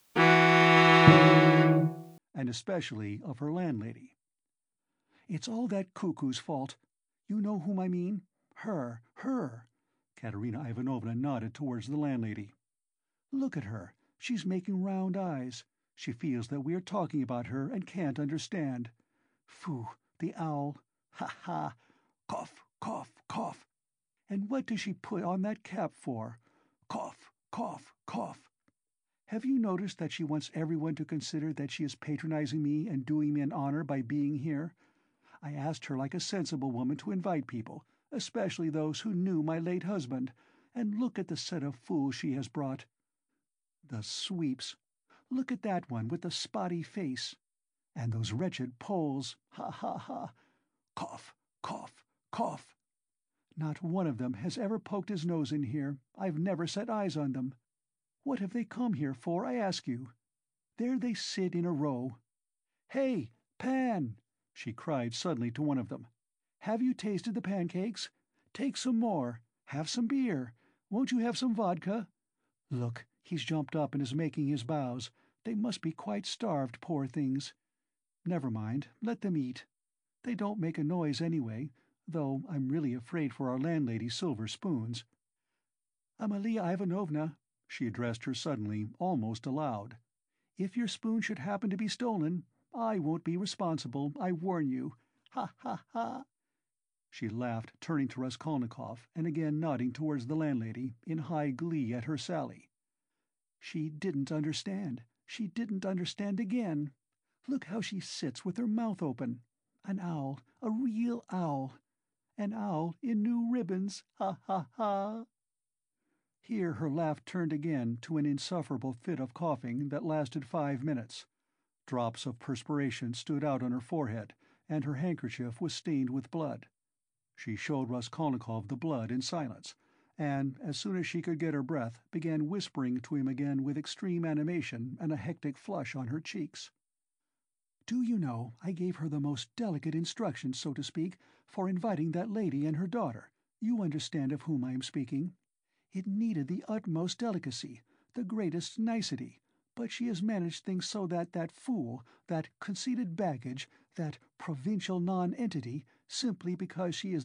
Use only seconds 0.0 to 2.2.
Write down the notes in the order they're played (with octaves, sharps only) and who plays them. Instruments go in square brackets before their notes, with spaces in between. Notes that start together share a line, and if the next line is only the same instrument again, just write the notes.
[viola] E3 F#4
[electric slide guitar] D#3 E4 C#5